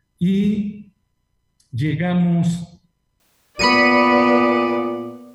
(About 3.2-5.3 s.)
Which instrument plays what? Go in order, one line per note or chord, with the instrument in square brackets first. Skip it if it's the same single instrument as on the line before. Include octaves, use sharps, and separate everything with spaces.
[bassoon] A#2 [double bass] B3 [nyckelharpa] D5 [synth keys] B5 C#7 D#7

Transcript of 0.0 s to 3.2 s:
Y llegamos